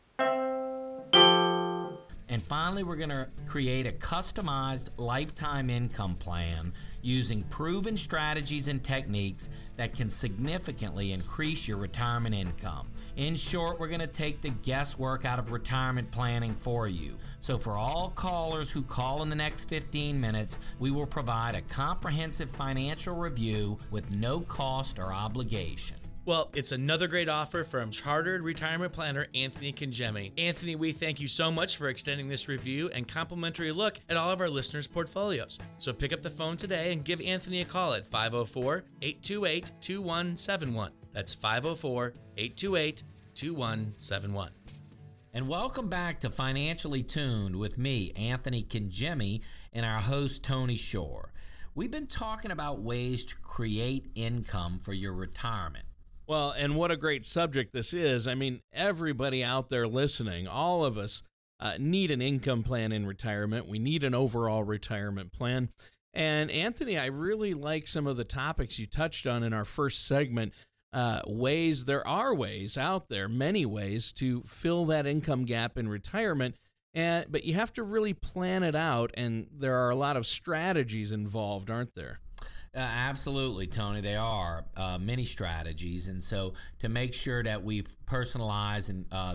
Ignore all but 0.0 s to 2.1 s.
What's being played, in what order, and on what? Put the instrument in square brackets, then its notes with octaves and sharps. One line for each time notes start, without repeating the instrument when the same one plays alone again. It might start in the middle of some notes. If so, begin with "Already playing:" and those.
[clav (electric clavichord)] C4 E5
[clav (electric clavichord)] F3 G4 A4 [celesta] G7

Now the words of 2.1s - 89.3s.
And finally, we're going to create a customized lifetime income plan using proven strategies and techniques that can significantly increase your retirement income. In short, we're going to take the guesswork out of retirement planning for you. So, for all callers who call in the next 15 minutes, we will provide a comprehensive financial review with no cost or obligation. Well, it's another great offer from Chartered Retirement Planner Anthony Congemi. Anthony, we thank you so much for extending this review and complimentary look at all of our listeners' portfolios. So pick up the phone today and give Anthony a call at 504 828 2171. That's 504 828 2171. And welcome back to Financially Tuned with me, Anthony Congemi, and our host, Tony Shore. We've been talking about ways to create income for your retirement. Well, and what a great subject this is. I mean, everybody out there listening, all of us uh, need an income plan in retirement. We need an overall retirement plan. And Anthony, I really like some of the topics you touched on in our first segment. Uh, ways, there are ways out there, many ways to fill that income gap in retirement. And, but you have to really plan it out, and there are a lot of strategies involved, aren't there? Uh, absolutely, Tony. They are uh, many strategies, and so to make sure that we personalize and uh,